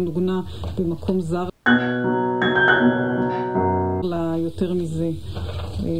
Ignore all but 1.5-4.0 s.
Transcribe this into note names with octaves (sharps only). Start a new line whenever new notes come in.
B2 F#6 G#6
F#3
F#3 G#6
G6
F#6 G#6
B2
F#3
F#2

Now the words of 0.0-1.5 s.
נוגנה במקום זר